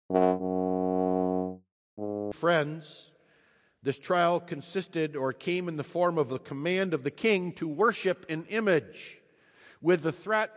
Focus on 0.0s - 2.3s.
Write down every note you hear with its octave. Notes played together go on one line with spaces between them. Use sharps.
F#2
F#2
G#2